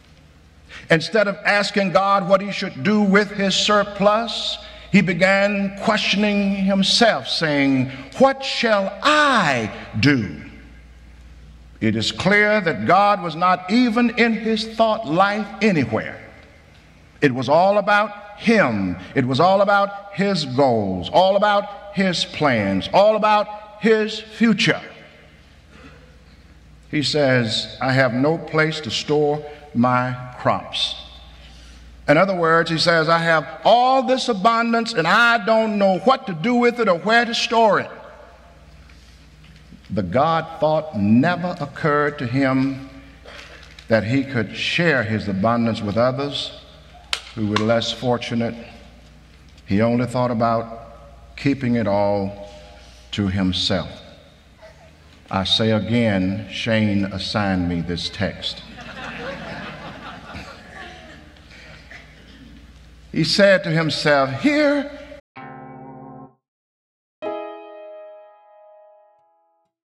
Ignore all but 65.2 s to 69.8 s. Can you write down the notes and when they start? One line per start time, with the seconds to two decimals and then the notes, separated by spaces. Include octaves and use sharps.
65.37 D2 C3
67.22 E4 G#4 D#5